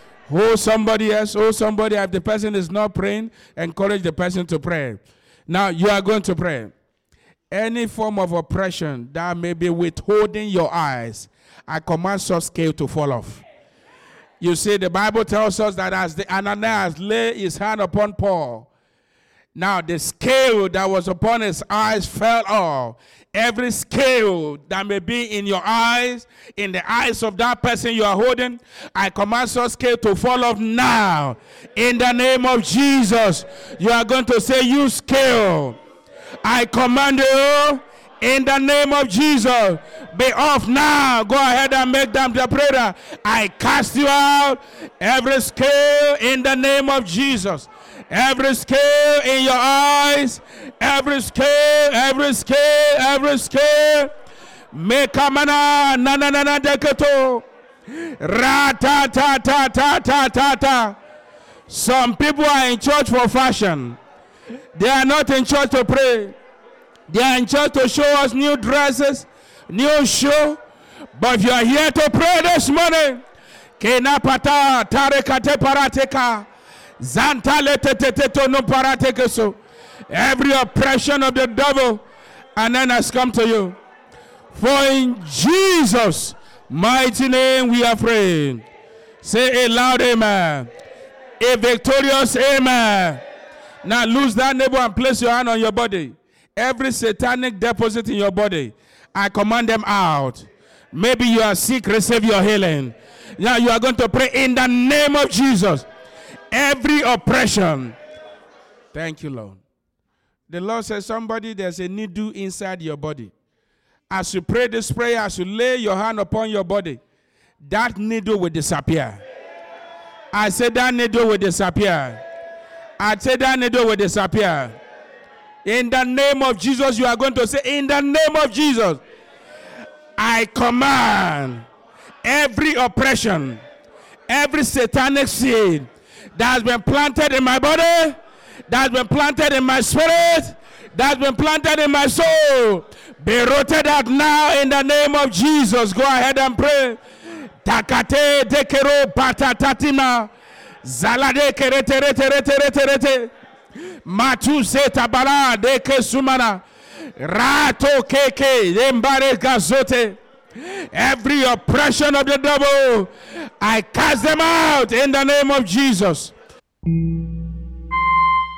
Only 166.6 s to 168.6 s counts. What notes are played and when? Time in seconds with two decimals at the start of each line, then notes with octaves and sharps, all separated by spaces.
166.83 B1 E3
167.92 C6